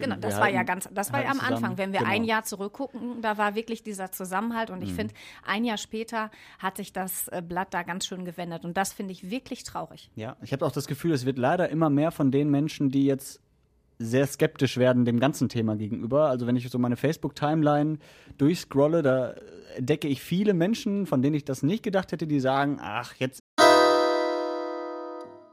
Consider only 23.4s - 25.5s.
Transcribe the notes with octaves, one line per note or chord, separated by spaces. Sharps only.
D#4 F4 G4 B4 E5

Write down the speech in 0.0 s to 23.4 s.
Genau, das war ja ganz, das war ja am Anfang. zusammen. Wenn wir Genau. ein Jahr zurückgucken, da war wirklich dieser Zusammenhalt Mhm. und ich finde, ein Jahr später hat sich das äh, Blatt da ganz schön gewendet und das finde ich wirklich traurig. Ja, ich habe auch das Gefühl, es wird leider immer mehr von den Menschen, die jetzt sehr skeptisch werden dem ganzen Thema gegenüber. Also wenn ich so meine Facebook-Timeline durchscrolle, da entdecke ich viele Menschen, von denen ich das nicht gedacht hätte, die sagen, ach, jetzt